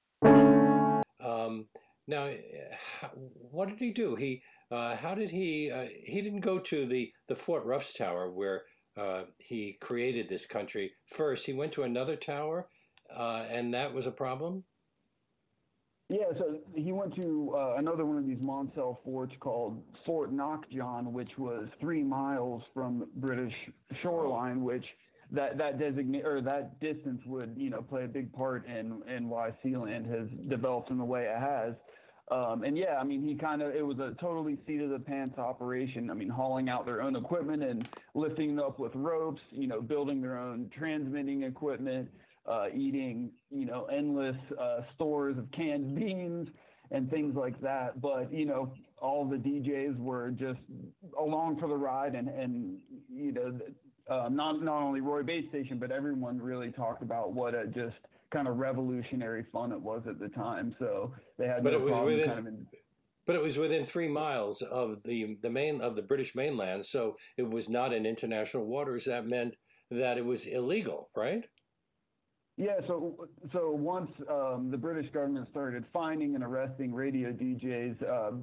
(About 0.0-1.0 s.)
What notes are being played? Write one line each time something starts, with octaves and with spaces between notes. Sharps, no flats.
D3 A3 C#4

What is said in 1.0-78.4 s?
Um, now, what did he do? He uh, how did he? Uh, he didn't go to the the Fort Roughs Tower where uh, he created this country first. He went to another tower, uh, and that was a problem. Yeah, so he went to uh, another one of these Maunsell forts called Fort Knock John, which was three miles from British shoreline, which that that designate or that distance would you know play a big part in in why Sealand has developed in the way it has. Um, and yeah, I mean, he kind of, it was a totally seat of the pants operation. I mean, hauling out their own equipment and lifting it up with ropes, you know, building their own transmitting equipment, uh, eating, you know, endless uh, stores of canned beans and things like that. But, you know, all the DJs were just along for the ride and, and you know, uh, not, not only Roy Bates Station, but everyone really talked about what a just kind of revolutionary fun it was at the time. So they had but no it was within, kind of in, but it was within three miles of the the main of the British mainland, so it was not in international waters. That meant that it was illegal, right? Yeah, so so once um, the British government started finding and arresting radio DJs, uh,